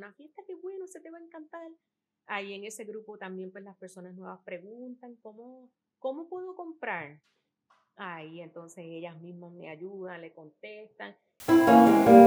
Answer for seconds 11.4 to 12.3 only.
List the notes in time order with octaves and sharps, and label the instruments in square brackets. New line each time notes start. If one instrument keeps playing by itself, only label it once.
[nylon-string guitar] C4 E4
E3 A#3 C#4
G#3 C4
G3 A#3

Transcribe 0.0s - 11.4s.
una fiesta, qué bueno, se te va a encantar. Ahí en ese grupo también pues las personas nuevas preguntan cómo, cómo puedo comprar. Ahí entonces ellas mismas me ayudan, le contestan.